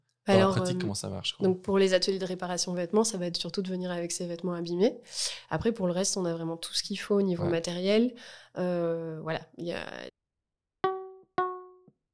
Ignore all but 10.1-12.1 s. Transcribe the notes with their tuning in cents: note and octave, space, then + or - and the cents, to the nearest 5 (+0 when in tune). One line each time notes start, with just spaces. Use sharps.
F#4 +40
F#4 -20